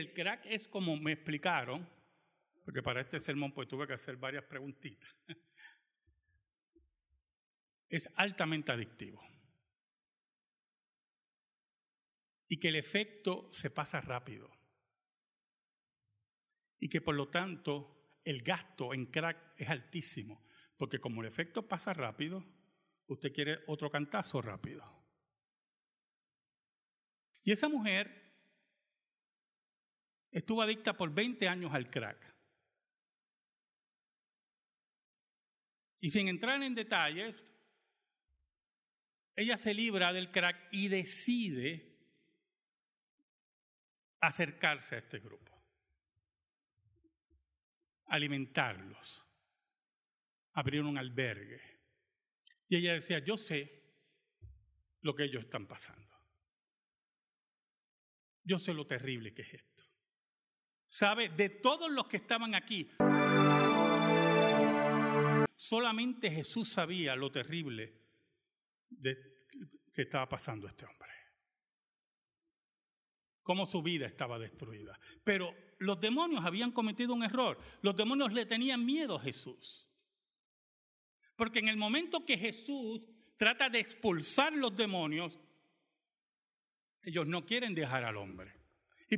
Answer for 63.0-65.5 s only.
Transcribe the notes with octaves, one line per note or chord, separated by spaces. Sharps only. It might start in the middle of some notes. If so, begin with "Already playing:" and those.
Already playing: D3 G3 B3 D4
D6
E6
E3 A3 D4 D6
A5
D3 A3 D4